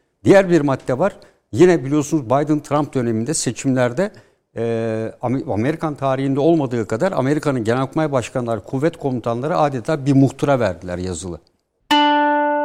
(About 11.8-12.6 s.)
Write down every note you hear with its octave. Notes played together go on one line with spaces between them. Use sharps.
D4